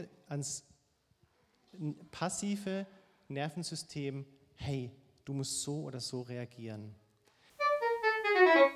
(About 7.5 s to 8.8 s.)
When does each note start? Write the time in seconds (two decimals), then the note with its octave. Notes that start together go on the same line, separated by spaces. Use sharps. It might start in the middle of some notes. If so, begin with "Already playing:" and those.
7.60 D5
7.81 A#4
8.03 A4
8.24 G#4
8.35 F#4
8.46 E4
8.56 C#4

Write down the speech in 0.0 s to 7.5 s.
ans passive Nervensystem, hey, du musst so oder so reagieren.